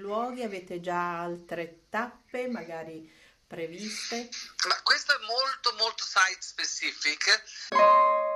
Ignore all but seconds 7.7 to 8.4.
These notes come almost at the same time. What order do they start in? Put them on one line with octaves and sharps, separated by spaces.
C#5 C6 D#5